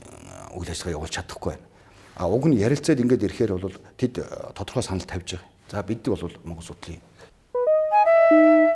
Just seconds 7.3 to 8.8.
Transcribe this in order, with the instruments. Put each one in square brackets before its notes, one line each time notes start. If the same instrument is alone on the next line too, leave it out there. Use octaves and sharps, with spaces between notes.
[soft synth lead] B4
D#5
[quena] G#5
E5
[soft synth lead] D#4